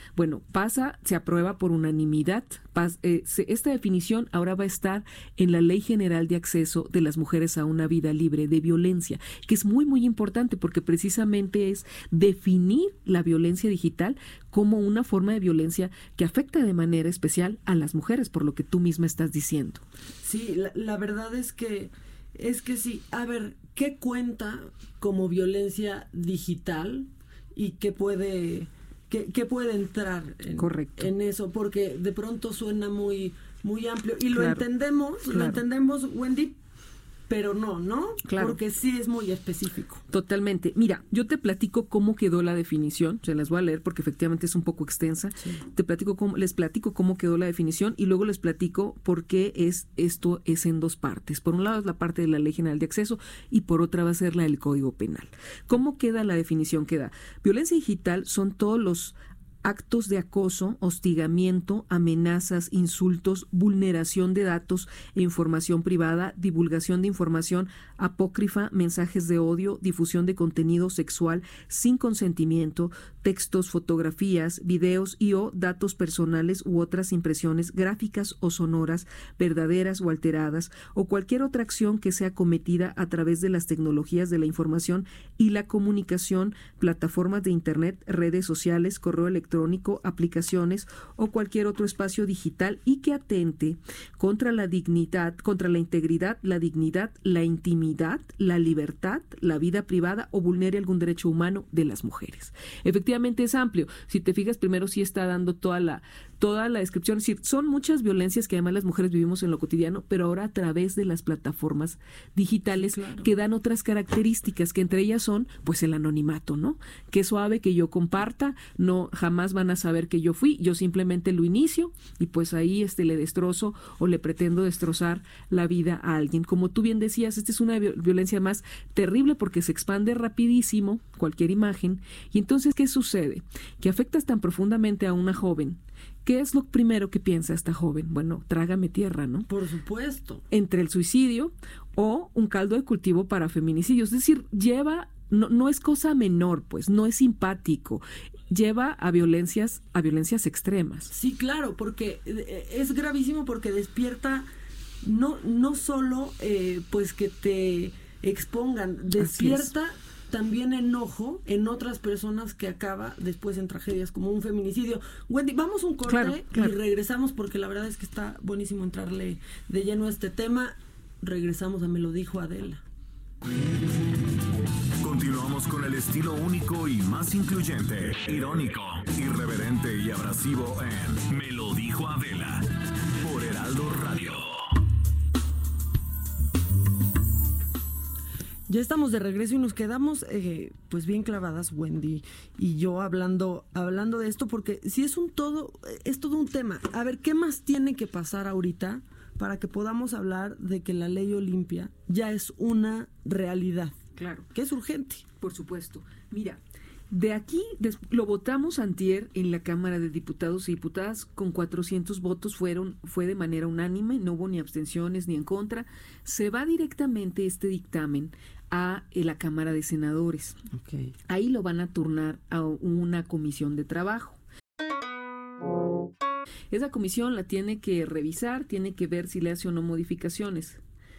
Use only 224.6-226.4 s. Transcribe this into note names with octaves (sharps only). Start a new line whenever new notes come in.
D#4
C#4
B3
F#2 C#3 F3
C#4